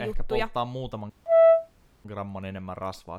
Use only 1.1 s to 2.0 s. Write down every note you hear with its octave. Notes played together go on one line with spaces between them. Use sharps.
E5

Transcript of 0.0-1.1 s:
Ehkä juttuja. polttaa muutaman